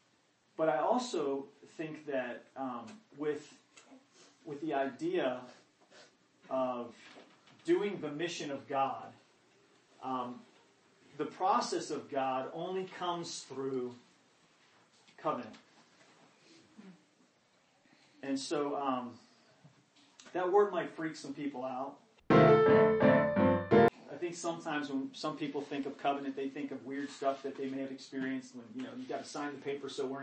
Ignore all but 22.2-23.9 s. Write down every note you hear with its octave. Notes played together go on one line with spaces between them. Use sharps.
C3 D#3 A3 C4 F4
A4
F2 D3 A3
F2 D3 A3 C4 D5
G2 F3 C4
D3 G3 A#3 F4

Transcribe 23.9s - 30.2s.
I think sometimes when some people think of covenant, they think of weird stuff that they may have experienced when you know you've got to sign the paper, so we're